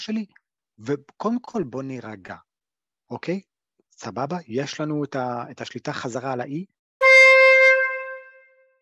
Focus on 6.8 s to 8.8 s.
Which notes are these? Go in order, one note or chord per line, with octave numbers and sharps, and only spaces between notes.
C5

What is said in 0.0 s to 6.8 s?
שלי. וקודם כל בואו נירגע, אוקיי? סבבה? יש לנו את, ה, את השליטה חזרה על האי,